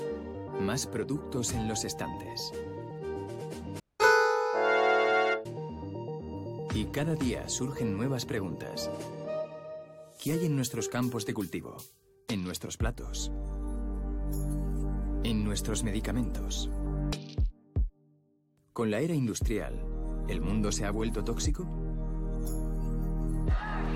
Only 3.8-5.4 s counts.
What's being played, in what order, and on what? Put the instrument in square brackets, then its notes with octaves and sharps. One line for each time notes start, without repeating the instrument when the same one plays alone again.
[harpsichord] G#4 A4 B4
[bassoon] A2 [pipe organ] F#4 F5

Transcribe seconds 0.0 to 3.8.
Más productos en los estantes.